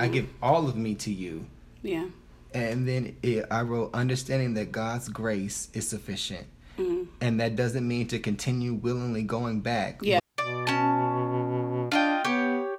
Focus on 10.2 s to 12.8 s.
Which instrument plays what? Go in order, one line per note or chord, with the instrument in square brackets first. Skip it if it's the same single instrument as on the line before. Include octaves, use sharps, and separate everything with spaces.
[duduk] B2 [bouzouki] D5
[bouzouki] C#4 A5
[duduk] D4 [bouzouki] F4 D#5 G5
[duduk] B3 [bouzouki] G4 C#5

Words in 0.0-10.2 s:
I give all of me to you. Yeah. And then it, I wrote, understanding that God's grace is sufficient. Mm-hmm. And that doesn't mean to continue willingly going back, yeah.